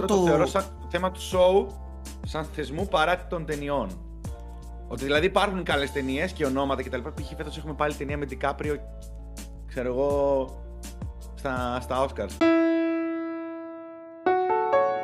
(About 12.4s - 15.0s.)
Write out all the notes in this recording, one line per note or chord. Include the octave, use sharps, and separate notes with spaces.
E4
F#4
A4
C#5